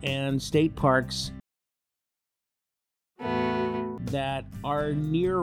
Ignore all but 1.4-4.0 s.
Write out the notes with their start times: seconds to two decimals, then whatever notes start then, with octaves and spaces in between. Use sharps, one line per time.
3.20 E2 A2 A3 B3 F#4